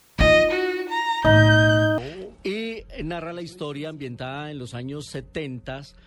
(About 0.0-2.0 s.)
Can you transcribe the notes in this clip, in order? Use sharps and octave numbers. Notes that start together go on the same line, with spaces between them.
D#4 F4 D#5
F#4
A#5
B1 A2 D#4 G6